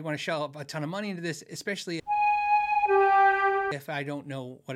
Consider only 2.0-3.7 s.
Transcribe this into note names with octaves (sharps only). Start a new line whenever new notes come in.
G#5
G4